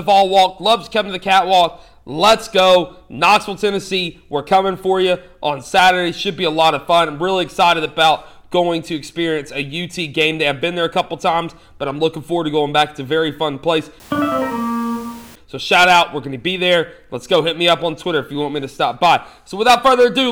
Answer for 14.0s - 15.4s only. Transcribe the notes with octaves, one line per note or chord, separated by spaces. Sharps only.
D4
E5
C4
A#4
A#3